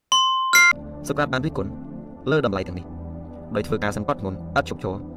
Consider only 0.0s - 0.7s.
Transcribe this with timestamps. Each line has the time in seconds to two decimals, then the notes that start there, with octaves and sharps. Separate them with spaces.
0.12 C6
0.53 F6 C7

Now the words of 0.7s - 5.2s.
សូក្រាតបានរិះគន់លើតម្លៃទាំងនេះដោយធ្វើការសង្កត់ធ្ងន់ឥតឈប់ឈរ